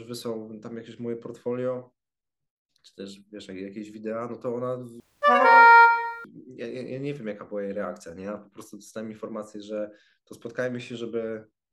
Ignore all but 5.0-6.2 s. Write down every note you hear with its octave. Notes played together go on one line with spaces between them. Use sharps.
D5
B3
C#5
C4
A#4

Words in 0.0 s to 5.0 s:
wysłał tam jakieś moje portfolio, czy też, wiesz, jakieś wideo, no to ona,